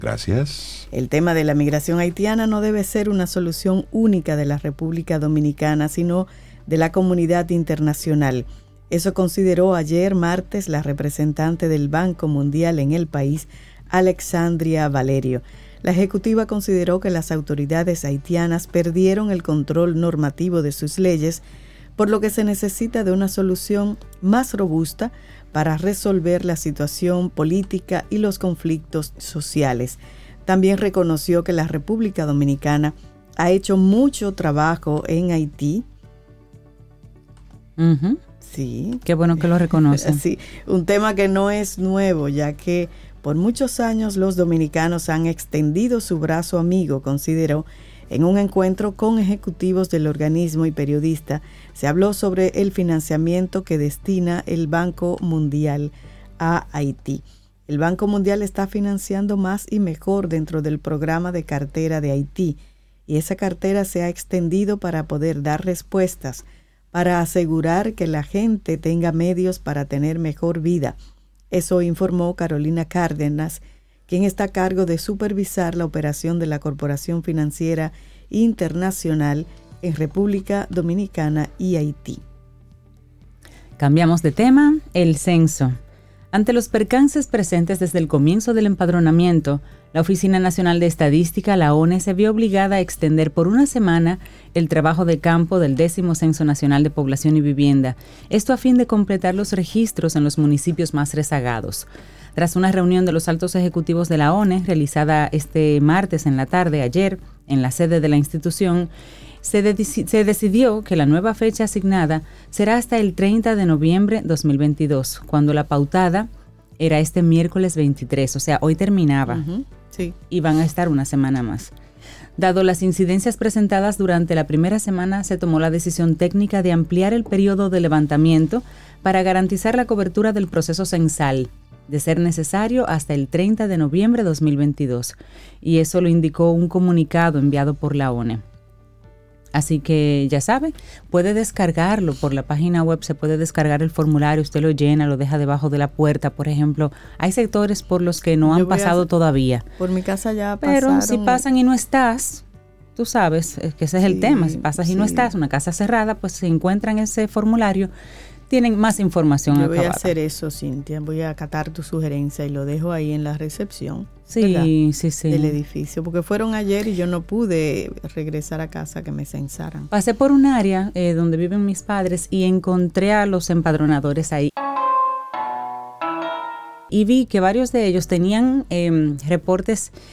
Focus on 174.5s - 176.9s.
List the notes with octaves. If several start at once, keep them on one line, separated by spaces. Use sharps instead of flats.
C#4
C5
B2
E3
A#4